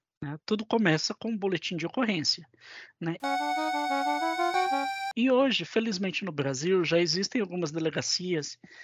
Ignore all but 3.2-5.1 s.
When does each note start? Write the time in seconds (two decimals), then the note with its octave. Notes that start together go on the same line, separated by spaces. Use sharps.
3.23 C#4 F#5
3.39 D4
3.57 D#4
3.73 D4
3.90 C#4
4.05 D4
4.21 E4
4.38 F4
4.54 F#4 G5
4.72 C#4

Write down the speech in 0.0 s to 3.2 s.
Né? Tudo começa com um boletim de ocorrência. Né?